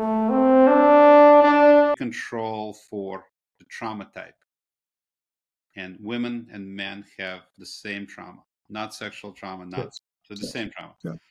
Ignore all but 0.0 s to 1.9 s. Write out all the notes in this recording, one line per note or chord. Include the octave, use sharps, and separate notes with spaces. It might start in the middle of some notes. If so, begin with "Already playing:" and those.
Already playing: A3
C4
D4
D4